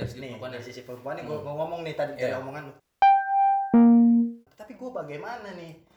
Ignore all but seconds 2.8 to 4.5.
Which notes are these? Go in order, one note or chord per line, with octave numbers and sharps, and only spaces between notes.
G5
A#3